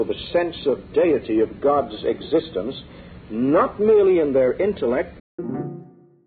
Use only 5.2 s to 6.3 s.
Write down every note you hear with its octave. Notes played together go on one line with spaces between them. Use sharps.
F3
A#2
C3
D3
F3